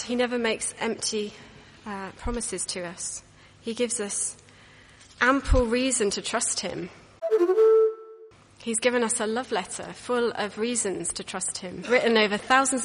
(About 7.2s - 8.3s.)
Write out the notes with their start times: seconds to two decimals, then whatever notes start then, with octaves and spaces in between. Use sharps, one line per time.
7.22 E5
7.30 A4
7.39 F4
7.47 F#4
7.55 A4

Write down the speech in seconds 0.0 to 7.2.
He never makes empty uh, promises to us. He gives us ample reason to trust Him.